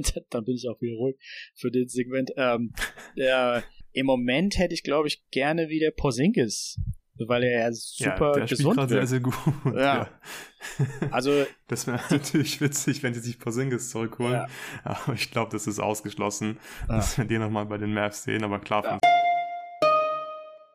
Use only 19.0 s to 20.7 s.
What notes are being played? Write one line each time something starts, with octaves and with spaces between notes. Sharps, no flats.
F5
D#5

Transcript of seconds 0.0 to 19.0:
dann bin ich auch wieder ruhig für den Segment, ähm, der, im Moment hätte ich, glaube ich, gerne wieder Porzingis, weil er ja super ja, der spielt gesund gerade sehr, sehr gut. Ja. Also Das wäre natürlich witzig, wenn sie sich Porzingis zurückholen. Ja. Aber ich glaube, das ist ausgeschlossen, Ja. dass wir den nochmal bei den Mavs sehen. Aber klar, vom Ja.